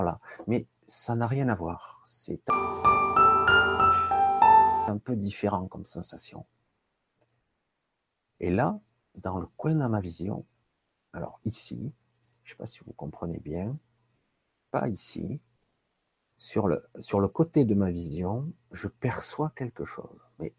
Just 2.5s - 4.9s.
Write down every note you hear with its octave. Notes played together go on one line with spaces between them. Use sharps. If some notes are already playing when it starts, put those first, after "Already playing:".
Already playing: D6
D6
E6
F6
E6
G5
A5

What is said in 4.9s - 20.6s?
un peu différent comme sensation. Et là, dans le coin de ma vision, alors ici, je ne sais pas si vous comprenez bien, pas ici, sur le, sur le côté de ma vision, je perçois quelque chose, mais